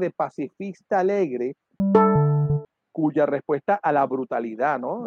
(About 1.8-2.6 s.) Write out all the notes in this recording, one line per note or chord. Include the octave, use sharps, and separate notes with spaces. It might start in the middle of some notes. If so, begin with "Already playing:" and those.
Already playing: G3
A4
D3
D3